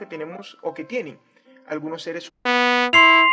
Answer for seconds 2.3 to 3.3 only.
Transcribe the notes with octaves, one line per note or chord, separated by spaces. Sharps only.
B3
E4 C6 C7 F7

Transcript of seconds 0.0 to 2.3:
que tenemos o que tienen algunos seres